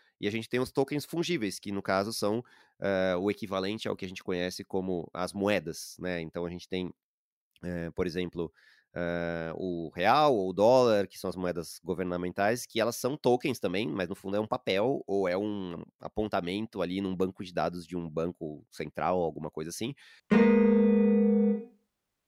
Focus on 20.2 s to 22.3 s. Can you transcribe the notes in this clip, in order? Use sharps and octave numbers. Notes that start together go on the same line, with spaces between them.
G#3 A#3 B3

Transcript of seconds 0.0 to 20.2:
e a gente tem os tokens fungíveis, que no caso são uh, o equivalente ao que a gente conhece como as moedas, né? Então a gente tem, uh, por exemplo, uh, o real ou o dólar, que são as moedas governamentais, que elas são tokens também, mas no fundo é um papel ou é um apontamento ali num banco de dados de um banco central alguma coisa assim.